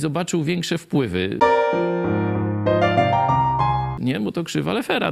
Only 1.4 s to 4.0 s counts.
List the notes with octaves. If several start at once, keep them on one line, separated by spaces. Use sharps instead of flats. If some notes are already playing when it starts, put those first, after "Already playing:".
C4 A#4 D5
F3
G#2
G#2
F3 C5 D#5
D5 F5
C3 D5 F5
G5 A#5
C2 A#5 D6
C2 G#5 C6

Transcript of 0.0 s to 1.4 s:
zobaczył większe wpływy,